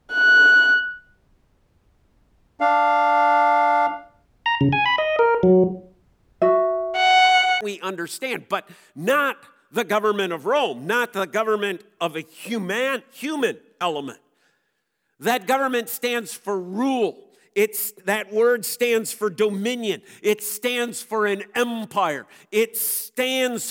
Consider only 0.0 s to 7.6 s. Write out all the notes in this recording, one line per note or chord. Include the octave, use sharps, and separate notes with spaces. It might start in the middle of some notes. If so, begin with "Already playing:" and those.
F#6
D4 F5
A#5
C#3
G#5
B5
D#5
A#4
F#3
F#4 E5
F#5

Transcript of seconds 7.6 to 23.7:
we understand, but not the government of Rome, not the government of a human, human element. That government stands for rule. It's, that word stands for dominion. It stands for an empire. It stands